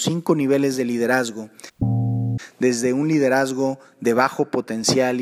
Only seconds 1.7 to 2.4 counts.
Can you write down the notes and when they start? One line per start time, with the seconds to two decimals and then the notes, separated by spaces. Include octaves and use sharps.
1.81 A#2 G3 C4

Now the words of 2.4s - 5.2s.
desde un liderazgo de bajo potencial